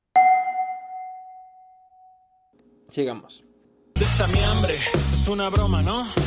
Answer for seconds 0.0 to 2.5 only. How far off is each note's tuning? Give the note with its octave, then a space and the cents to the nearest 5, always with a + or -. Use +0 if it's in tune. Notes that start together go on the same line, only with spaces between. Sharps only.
F#5 +10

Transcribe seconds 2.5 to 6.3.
Sigamos. Está mi hambre, es una broma, ¿no?